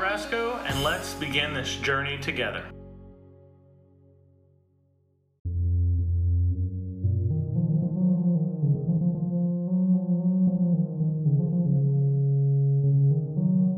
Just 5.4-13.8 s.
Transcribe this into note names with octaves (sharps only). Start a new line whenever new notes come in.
F2
F2
F#2
A#2
D#3
F3
D#3
F3
F#3
F3
D#3
C#3
D#3
F3
F3
F3
F#3
F3
F#3
F3
D#3
D#3
C#3
F3
F3
C#3
C#3
D#3
F#3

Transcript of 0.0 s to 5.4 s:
Rasco, and let's begin this journey together.